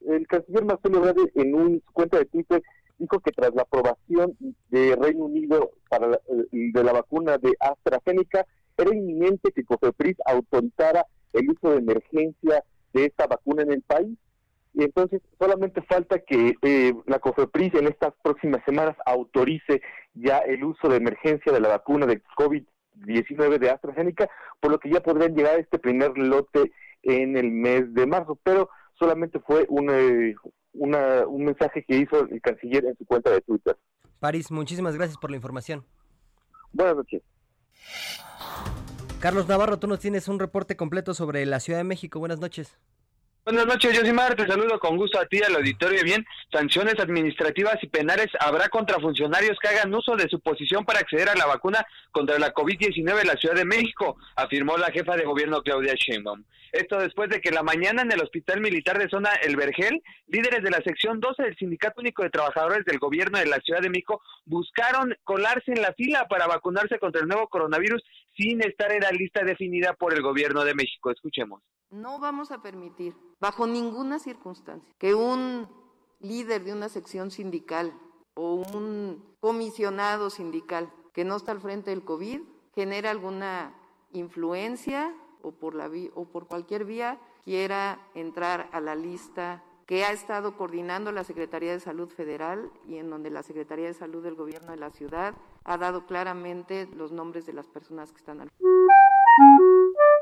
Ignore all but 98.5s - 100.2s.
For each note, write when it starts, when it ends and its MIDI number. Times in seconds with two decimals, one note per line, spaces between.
98.63 98.86 66
98.89 99.05 79
99.10 99.22 79
99.26 99.35 82
99.39 99.53 61
99.58 99.86 66
99.98 100.15 74